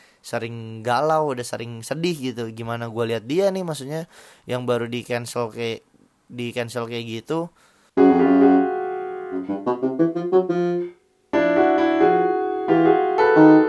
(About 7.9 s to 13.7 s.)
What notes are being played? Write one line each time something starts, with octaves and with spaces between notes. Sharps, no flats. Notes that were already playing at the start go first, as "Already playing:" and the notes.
F#2 F#4 G#4
F2
F#2 F4 G4
F#4 G#4
F#2
G2
B2
C3
E3
F3
F#3
F3
F3 D4 E4
E4 F#4
E4 F#4
F3 F#4 G#4
E3 F4 G4
F#4 G#4
A4 B4
D#3